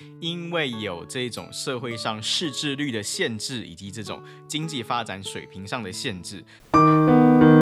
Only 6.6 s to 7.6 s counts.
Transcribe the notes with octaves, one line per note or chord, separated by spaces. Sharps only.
D#3 D6
B3
D#3